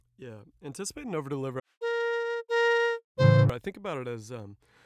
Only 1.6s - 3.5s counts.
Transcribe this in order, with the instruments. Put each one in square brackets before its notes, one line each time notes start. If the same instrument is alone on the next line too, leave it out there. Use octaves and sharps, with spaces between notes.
[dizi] A#4
A#4
[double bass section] A2 C#3 E3 [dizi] C5